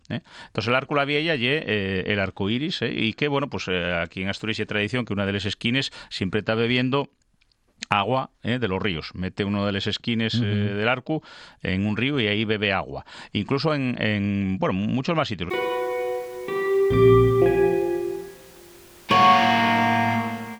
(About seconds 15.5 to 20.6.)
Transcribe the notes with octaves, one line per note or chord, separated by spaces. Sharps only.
F#4 B4
G4
A#1 C3 G4 D6
F3 G#5
A2 A#3 C#5 F#5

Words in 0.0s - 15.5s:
¿eh? Entonces el arco la vieja y el arco iris, ¿eh? y que, bueno, pues eh, aquí en Asturias hay tradición que una de las esquines siempre está bebiendo agua ¿eh? de los ríos. Mete uno de los esquines eh, del arco en un río y ahí bebe agua. Incluso en, en, bueno, muchos más sitios.